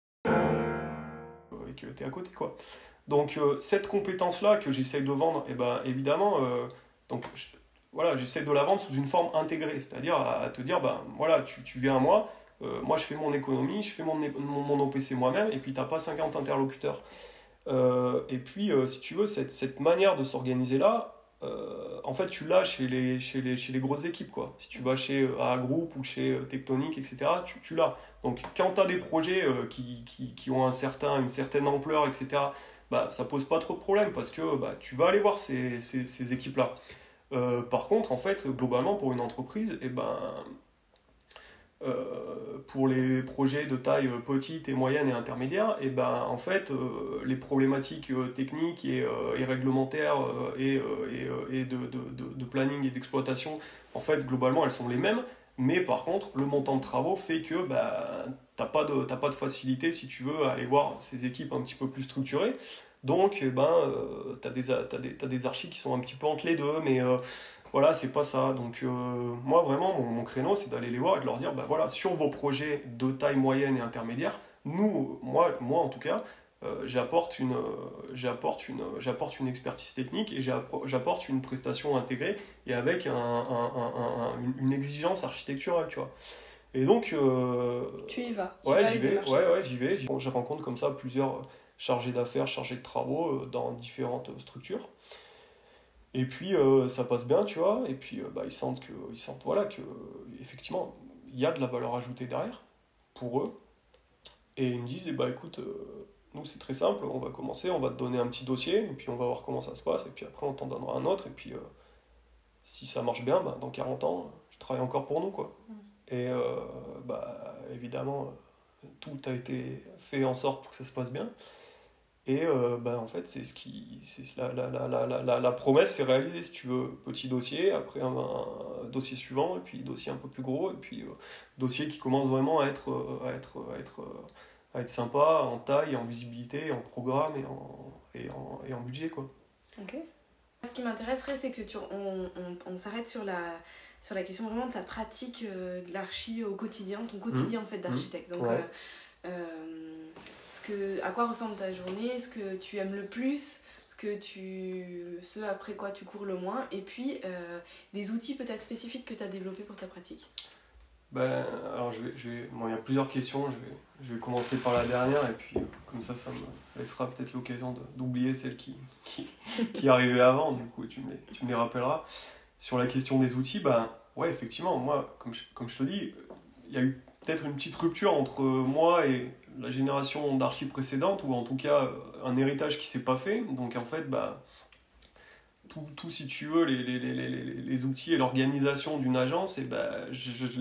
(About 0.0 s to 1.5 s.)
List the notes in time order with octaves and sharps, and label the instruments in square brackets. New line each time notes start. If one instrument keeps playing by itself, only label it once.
[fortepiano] D#2 F3 A3 A#3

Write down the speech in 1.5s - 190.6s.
et que tu es à côté quoi donc euh, cette compétence-là que j'essaye de vendre, eh ben, évidemment, euh, donc, voilà, j'essaie de la vendre sous une forme intégrée, c'est-à-dire à, te dire, ben, voilà, tu, tu viens à moi, euh, moi je fais mon économie, je fais mon, mon, OPC moi-même, et puis tu n'as pas 50 interlocuteurs. et puis, si tu veux, cette, cette manière de s'organiser là, en fait, tu l'as chez les, chez, les, chez les grosses équipes. Quoi. Si tu vas chez Group ou chez Tectonic, etc., tu, tu l'as. Donc, quand tu as des projets qui, qui, qui, ont un certain, une certaine ampleur, etc., bah, ça pose pas trop de problèmes parce que bah, tu vas aller voir ces, ces, équipes-là. Euh, par contre, en fait, globalement, pour une entreprise, eh ben, euh, pour les projets de taille petite et moyenne et intermédiaire, eh ben, en fait, euh, les problématiques techniques et, et réglementaires et, et, et de, de, de, planning et d'exploitation, en fait, globalement, elles sont les mêmes. Mais par contre, le montant de travaux fait que bah, tu n'as pas, de, de facilité, si tu veux, aller voir ces équipes un petit peu plus structurées. Donc, eh ben, euh, tu as, des, as, des, des archis qui sont un petit peu entre les deux, mais euh, voilà, c'est pas ça. Donc, euh, moi, vraiment, mon, créneau, c'est d'aller les voir et de leur dire, bah voilà, sur vos projets de taille moyenne et intermédiaire, nous, moi, en tout cas, j'apporte une, expertise technique et j'apporte une prestation intégrée et avec un, un, une exigence architecturale, tu vois. Et donc. Euh, tu y vas. ouais, j'y vais. Ouais, ouais, j'y vais. Je rencontre comme ça plusieurs chargés d'affaires, chargés de travaux euh, dans différentes structures. Et puis ça passe bien, tu vois. Et puis bah, ils sentent que, ils sentent voilà que effectivement il y a de la valeur ajoutée derrière pour eux. Et ils me disent, eh bah écoute, nous, c'est très simple, on va commencer, on va te donner un petit dossier, et puis on va voir comment ça se passe, et puis après, on t'en donnera un autre, et puis euh, si ça marche bien, bah, dans 40 ans, tu travailles encore pour nous, quoi. Mm. Et euh, bah, évidemment, tout a été fait en sorte pour que ça se passe bien. Et euh, bah, en fait, c'est ce qui. C'est la, la, la, la, promesse s'est réalisée, si tu veux. Petit dossier, après un, dossier suivant, et puis dossier un peu plus gros, et puis dossier qui commence vraiment à être, à être, à être à être sympa en taille, en visibilité, en programme et en, et en, et en budget. Quoi. Ok. Ce qui m'intéresserait, c'est que tu, on, on s'arrête sur la, sur la question vraiment de ta pratique euh, de l'archi au quotidien, ton quotidien mmh. en fait d'architecte. Donc, euh, euh, ce que, à quoi ressemble ta journée, ce que tu aimes le plus, ce, que tu, ce après quoi tu cours le moins, et puis les outils peut-être spécifiques que tu as développés pour ta pratique. Ben, alors je vais, je vais... Bon, il y a plusieurs questions, je vais, je vais commencer par la dernière et puis euh, comme ça ça me laissera peut-être l'occasion d'oublier celle qui, qui, qui arrivait avant, du coup tu me, les, tu me les rappelleras. Sur la question des outils, ben ouais effectivement, moi comme je, comme je te dis, il y a eu peut-être une petite rupture entre moi et la génération d'archives précédente, ou en tout cas un héritage qui s'est pas fait, donc en fait ben tout, tout, si tu veux, les, outils et l'organisation d'une agence, et ben, je ne